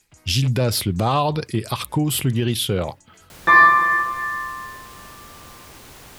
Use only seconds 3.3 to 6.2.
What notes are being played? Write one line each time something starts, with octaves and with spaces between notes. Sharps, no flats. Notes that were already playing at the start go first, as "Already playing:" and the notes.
C6 D6 A6